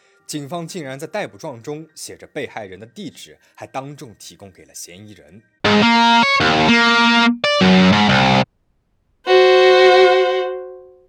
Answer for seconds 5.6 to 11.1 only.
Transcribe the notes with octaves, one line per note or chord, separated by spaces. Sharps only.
G#2
A#3
C#5
D#2
A#3
D5
F#2
G#2
C2
F#4 C5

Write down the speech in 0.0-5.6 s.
警方竟然在逮捕状中写着被害人的地址，还当众提供给了嫌疑人。